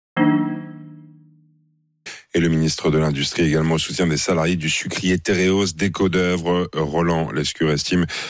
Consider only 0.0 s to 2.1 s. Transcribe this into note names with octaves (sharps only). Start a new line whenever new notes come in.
D#3 F#3 A#3 D4 D#4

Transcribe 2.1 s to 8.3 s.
Et le ministre de l'Industrie également au soutien des salariés du sucrier Téréos, déco d'œuvre. Roland Lescure estime